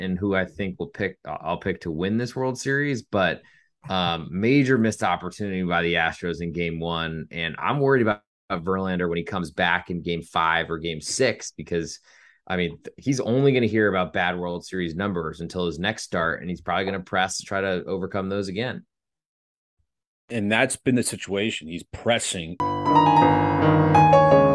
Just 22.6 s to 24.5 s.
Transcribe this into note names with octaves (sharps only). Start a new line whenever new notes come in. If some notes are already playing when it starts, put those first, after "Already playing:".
Already playing: G1 B5
G2 D#3 B5
A#5
G#5
A#5
G1
G2 D#3
D#2 G#5
C#5
C#3 G#3 C#5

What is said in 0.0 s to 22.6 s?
and who I think will pick, I'll pick to win this World Series. But um, major missed opportunity by the Astros in game one. And I'm worried about, Verlander when he comes back in game five or game six because. I mean, he's only going to hear about bad World Series numbers until his next start, and he's probably going to press to try to overcome those again and that's been the situation. He's pressing